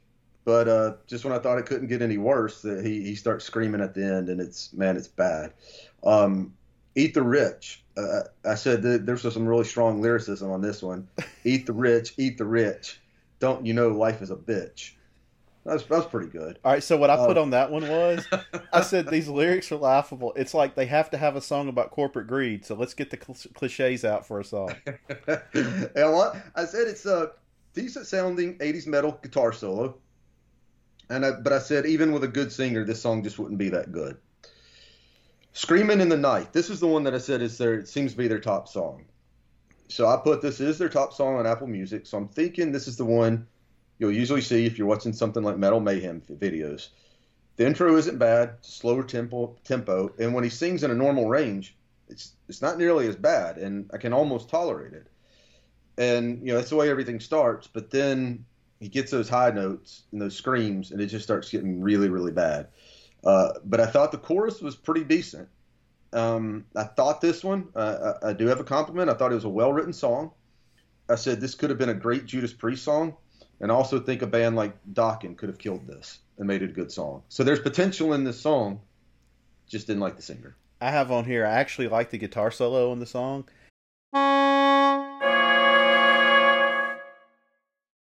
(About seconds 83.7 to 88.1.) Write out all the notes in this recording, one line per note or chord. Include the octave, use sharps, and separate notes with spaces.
C#4
E3 F3 A#3 G#4 C#5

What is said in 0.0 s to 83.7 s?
but uh, just when I thought it couldn't get any worse, that he he starts screaming at the end, and it's man, it's bad. Um, Eat the rich. Uh, I said that there's some really strong lyricism on this one. Eat the rich, eat the rich. Don't you know life is a bitch? That's that's pretty good. All right, so what I put Oh. on that one was I said these lyrics are laughable. It's like they have to have a song about corporate greed, so let's get the cl- cliches out for a song. and I, said it's a decent sounding 80s metal guitar solo. And I, but I said even with a good singer, this song just wouldn't be that good. Screaming in the Night. This is the one that I said is their it seems to be their top song. So I put this is their top song on Apple Music. So I'm thinking this is the one you'll usually see if you're watching something like Metal Mayhem videos. The intro isn't bad, slower tempo tempo, and when he sings in a normal range, it's it's not nearly as bad, and I can almost tolerate it. And you know that's the way everything starts, but then he gets those high notes and those screams, and it just starts getting really really bad. Uh, but I thought the chorus was pretty decent. Um, I thought this one, uh, I, I do have a compliment. I thought it was a well written song. I said this could have been a great Judas Priest song, and also think a band like Dokken could have killed this and made it a good song. So there's potential in this song. Just didn't like the singer. I have on here. I actually like the guitar solo in the song.